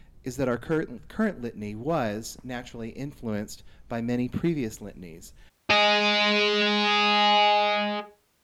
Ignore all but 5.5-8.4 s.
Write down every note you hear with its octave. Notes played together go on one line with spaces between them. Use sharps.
G#4 D#5